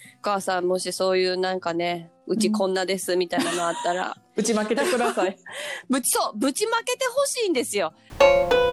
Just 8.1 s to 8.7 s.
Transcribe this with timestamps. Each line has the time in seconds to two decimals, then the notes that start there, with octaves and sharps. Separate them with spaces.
8.20 F3 C#5
8.51 B4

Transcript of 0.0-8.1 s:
お母さんもしそういうなんかね、うちこんなですみたいなのあったら、打ち負けてください。ぶち、そう、ぶちまけてほしいんですよ。